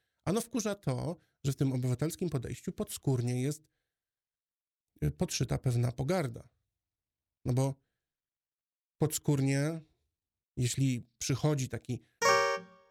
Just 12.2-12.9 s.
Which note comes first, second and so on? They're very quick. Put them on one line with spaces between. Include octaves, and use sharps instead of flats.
A#4 C#5 G4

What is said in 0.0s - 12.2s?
Ano wkurza to, że w tym obywatelskim podejściu podskórnie jest y, podszyta pewna pogarda. No bo podskórnie, jeśli przychodzi taki